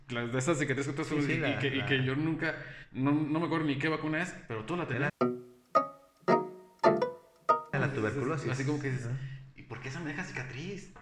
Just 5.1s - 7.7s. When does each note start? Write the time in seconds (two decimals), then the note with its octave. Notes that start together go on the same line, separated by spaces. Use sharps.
5.21 B2
5.75 C#4 D#5
6.28 F#3 G#3 A#3 D#4
6.84 C#2 G2 A3 F4 D5 A5
7.02 B4
7.49 A#4 D#5